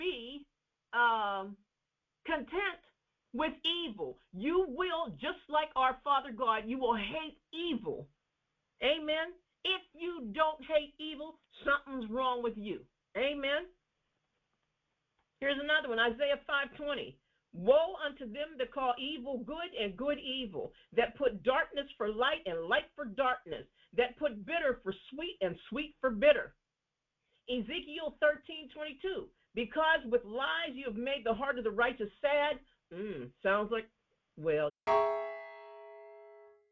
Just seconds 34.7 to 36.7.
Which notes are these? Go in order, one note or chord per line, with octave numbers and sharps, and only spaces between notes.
G#4 E5 G5 A#5 C#6